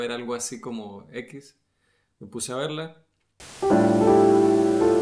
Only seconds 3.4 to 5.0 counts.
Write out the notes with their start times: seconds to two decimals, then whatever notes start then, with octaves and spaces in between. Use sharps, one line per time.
3.62 G4
3.70 A2 G3 D4 F4
4.01 A4
4.07 E4 G4
4.80 F4 A4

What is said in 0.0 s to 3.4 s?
ver algo así como X. Me puse a verla